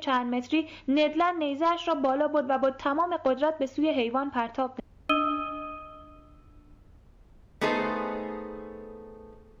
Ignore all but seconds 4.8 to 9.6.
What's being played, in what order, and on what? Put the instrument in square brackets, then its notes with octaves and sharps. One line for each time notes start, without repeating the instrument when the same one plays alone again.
[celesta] D4 D#5 D#6 E6 D#7 G7
[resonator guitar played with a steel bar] A3 B3 D#4 G#4 A4 C5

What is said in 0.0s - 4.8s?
چند متری ندلن نیزهاش را بالا برد و با تمام قدرت به سوی حیوان پرتاب